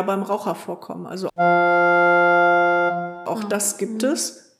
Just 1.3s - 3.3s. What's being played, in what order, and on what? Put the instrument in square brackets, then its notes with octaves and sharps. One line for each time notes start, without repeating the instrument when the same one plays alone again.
[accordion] F3 F5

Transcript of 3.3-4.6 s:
auch ah, das gibt mhm. es